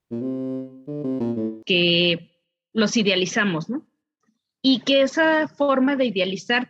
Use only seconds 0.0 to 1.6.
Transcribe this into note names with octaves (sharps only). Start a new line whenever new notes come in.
A#2
C3
D3
C3
A#2
A2